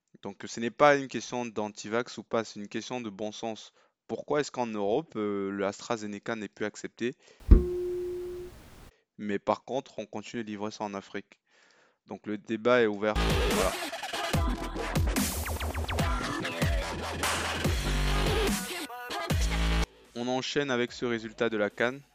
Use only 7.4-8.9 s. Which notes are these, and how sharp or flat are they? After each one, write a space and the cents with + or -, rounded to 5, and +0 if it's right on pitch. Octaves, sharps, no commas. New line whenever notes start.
F4 +40